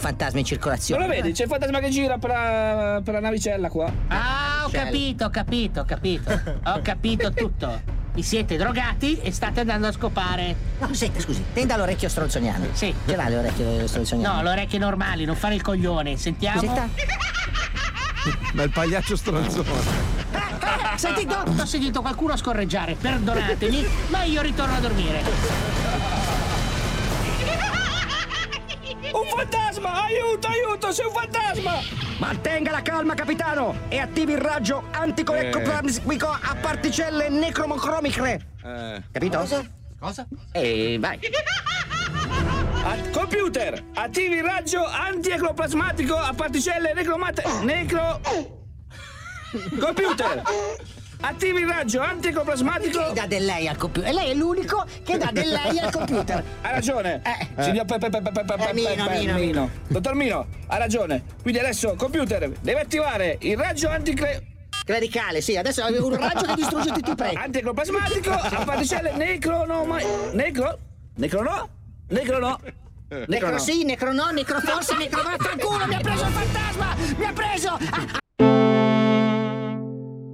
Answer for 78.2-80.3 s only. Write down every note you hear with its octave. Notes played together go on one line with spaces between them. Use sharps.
C3 A3 C4 A4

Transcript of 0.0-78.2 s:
fantasma in circolazione? Non lo vedi? C'è il fantasma che gira per la, per la navicella qua. Ah, ho capito, ho capito, ho capito. Ho capito tutto. Vi siete drogati e state andando a scopare. No, senta, scusi, tenda l'orecchio stronzoniano. Sì. Ce l'ha le orecchie stronzoniane? No, le orecchie normali, non fare il coglione. Sentiamo. Senta. Bel pagliaccio stronzone. Sentito? Ho sentito qualcuno scorreggiare, perdonatemi, ma io ritorno a dormire. Un fantasma! Aiuto, aiuto, sei un fantasma! Mantenga la calma, capitano, e attivi il raggio anticolectoplasmico a particelle necromocromiche. Eh. Capito? Cosa? Cosa? E vai. At- computer, attivi il raggio antiecloplasmatico a particelle necromate. Necro. Computer, attivi il raggio antiecloplasmatico. Che dà del lei al computer? E lei è l'unico che dà del lei al computer. Hai ragione. Eh. Signor Pe- Pe- Pe- Pe- Pe- Pe- Eh, Mino, Mino, Mino. Dottor Mino, ha ragione. Quindi adesso, computer, deve attivare il raggio anticle. Clericale, sì, adesso è un raggio che distrugge tutti i preti. Antiecloplasmatico a particelle necronoma. Necro? Necrono? Necrono? Necro sì, necro no, necro forse, necro vaffanculo, mi ha preso il fantasma! Mi ha preso! Ah, ah,